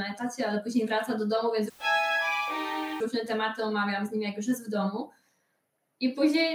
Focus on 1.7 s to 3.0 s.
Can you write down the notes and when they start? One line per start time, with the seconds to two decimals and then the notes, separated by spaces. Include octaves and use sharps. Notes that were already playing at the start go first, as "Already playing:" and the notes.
1.82 E5 G#5 A5 E6 G#6
2.21 G#5 B5 D6
2.49 D#4 G4 A4